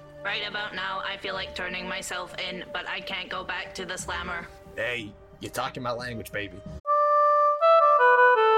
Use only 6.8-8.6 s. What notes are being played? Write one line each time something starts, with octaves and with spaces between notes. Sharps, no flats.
D5
E5
D5
B4
B4
A4